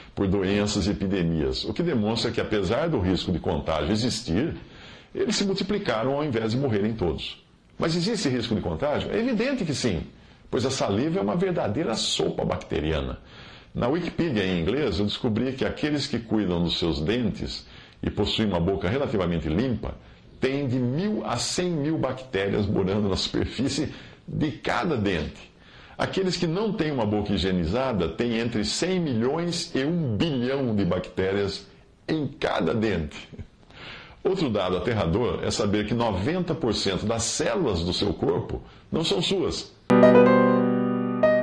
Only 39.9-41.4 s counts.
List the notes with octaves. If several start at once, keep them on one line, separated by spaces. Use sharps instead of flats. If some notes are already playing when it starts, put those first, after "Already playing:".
Already playing: B2 G3 B3
D#5
B4
C5
D#5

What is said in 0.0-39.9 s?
por doenças e epidemias, o que demonstra que, apesar do risco de contágio existir, eles se multiplicaram ao invés de morrerem todos. Mas existe risco de contágio? É evidente que sim, pois a saliva é uma verdadeira sopa bacteriana. Na Wikipedia em inglês, eu descobri que aqueles que cuidam dos seus dentes e possuem uma boca relativamente limpa têm de mil a cem mil bactérias morando na superfície de cada dente. Aqueles que não têm uma boca higienizada têm entre 100 milhões e 1 bilhão de bactérias em cada dente. Outro dado aterrador é saber que 90% das células do seu corpo não são suas,